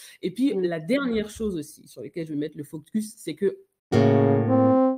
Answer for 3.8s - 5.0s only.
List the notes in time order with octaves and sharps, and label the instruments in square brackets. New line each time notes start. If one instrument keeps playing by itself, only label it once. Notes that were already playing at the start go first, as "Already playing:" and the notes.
[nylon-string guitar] A2 A#3 F#4 [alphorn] C#3
[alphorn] C4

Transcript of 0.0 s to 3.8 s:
Et puis la dernière chose aussi sur laquelle je vais mettre le focus, c'est que